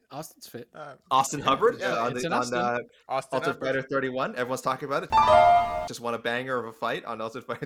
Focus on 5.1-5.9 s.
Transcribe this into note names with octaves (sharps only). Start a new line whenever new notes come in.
A5
D6
B5
D#5
F5